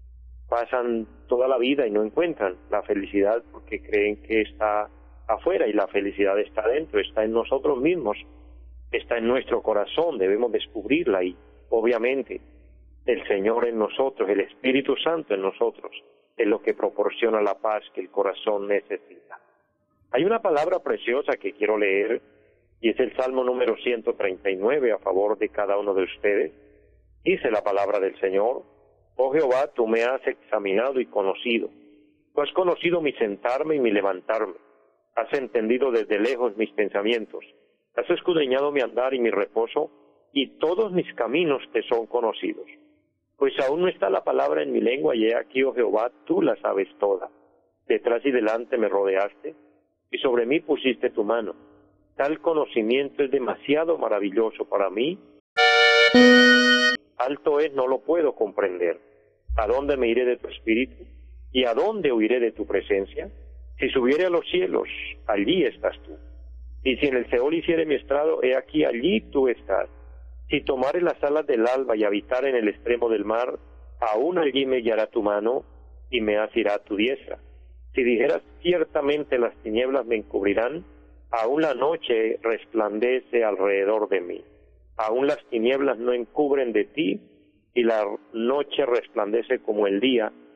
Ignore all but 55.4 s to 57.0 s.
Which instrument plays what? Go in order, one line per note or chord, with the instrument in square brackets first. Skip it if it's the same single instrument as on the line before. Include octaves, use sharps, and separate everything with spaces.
[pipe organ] A#4 D5 F#5
[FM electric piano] B3 [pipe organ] D#5 F#6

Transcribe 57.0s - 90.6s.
alto es, no lo puedo comprender. ¿A dónde me iré de tu espíritu? ¿Y a dónde huiré de tu presencia? Si subiere a los cielos, allí estás tú. Y si en el Seol hiciere mi estrado, he aquí, allí tú estás. Si tomare las alas del alba y habitar en el extremo del mar, aún allí me guiará tu mano y me asirá tu diestra. Si dijeras ciertamente las tinieblas me encubrirán, Aún la noche resplandece alrededor de mí. Aún las tinieblas no encubren de ti y la noche resplandece como el día.